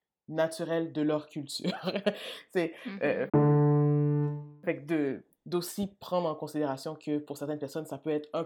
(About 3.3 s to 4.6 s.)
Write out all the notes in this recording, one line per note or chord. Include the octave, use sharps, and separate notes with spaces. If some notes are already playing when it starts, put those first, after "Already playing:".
D3